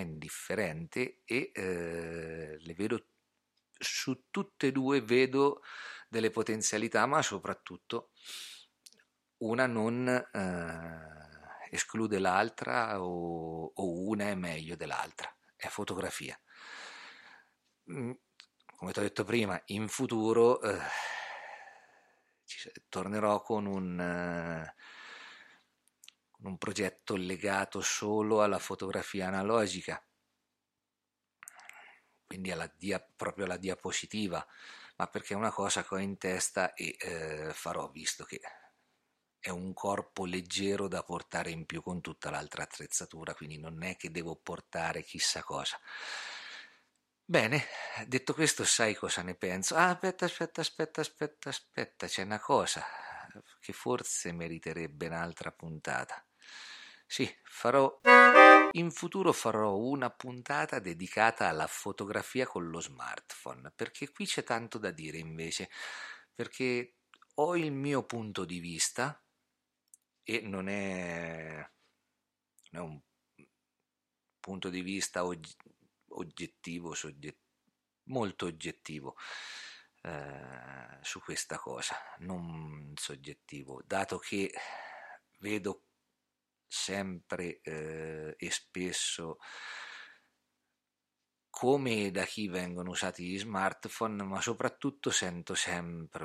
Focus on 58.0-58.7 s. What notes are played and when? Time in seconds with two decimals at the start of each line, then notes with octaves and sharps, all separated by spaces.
58.06 B3 B4 C#5
58.34 D#4 G4 C5 D5